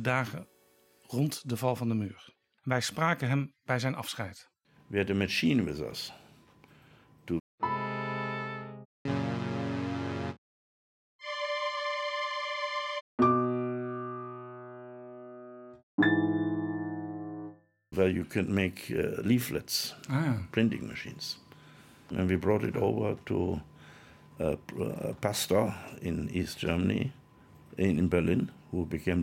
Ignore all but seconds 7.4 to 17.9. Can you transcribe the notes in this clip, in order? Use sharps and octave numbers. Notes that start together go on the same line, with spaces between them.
C3 G#3 A4 B5
F#2 A#2 C#3
D5 C6
B2 D6
G#2 E3 A6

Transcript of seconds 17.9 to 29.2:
where you could make uh, leaflets, Ah, printing machines. And we brought it over to a, a pastor in East Germany, in, in Berlin, who became